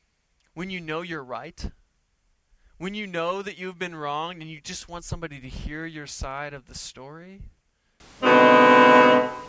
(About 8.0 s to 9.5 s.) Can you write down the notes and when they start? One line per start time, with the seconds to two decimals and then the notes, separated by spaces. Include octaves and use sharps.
8.23 B2 D3 D#3 G#3 C4